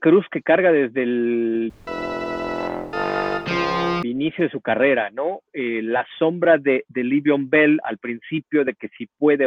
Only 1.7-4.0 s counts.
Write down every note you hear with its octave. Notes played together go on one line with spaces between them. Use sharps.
F1 B4 E5
G1 A4 F5 D#6
C#2 F3 C5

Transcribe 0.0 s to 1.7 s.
cruz que carga desde el